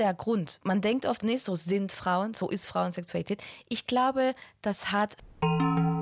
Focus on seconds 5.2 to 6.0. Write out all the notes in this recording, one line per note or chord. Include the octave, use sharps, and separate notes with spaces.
E3 A#5 C6
C#4
E3